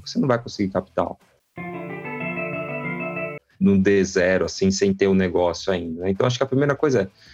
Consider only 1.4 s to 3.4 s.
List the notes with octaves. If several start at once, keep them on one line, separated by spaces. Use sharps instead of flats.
F3 F4
D3 E4
D3 G4
B3 A4
F3 E5
D3 E5
D3 E5
B3 E5
F3 F5
D3 E5
D3 E5